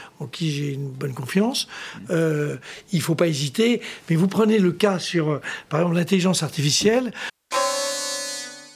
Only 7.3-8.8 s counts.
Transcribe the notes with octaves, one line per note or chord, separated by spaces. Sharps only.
D3 B3 C4 C#5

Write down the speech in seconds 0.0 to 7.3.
en qui j'ai une bonne confiance. Euh, il ne faut pas hésiter. Mais vous prenez le cas sur, par exemple, l'intelligence artificielle.